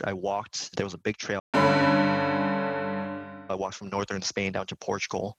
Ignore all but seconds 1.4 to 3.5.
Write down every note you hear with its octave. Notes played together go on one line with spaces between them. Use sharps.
G2 D3 C#4 B5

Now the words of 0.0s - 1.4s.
I walked. There was a big trail.